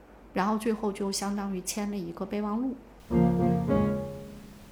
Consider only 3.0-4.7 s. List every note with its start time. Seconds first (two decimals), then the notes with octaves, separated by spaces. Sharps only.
3.10 C#2 C#3 F3 A#3
3.39 F2 C#3 F3 A#3
3.68 D#2 C#3 G#3 C#4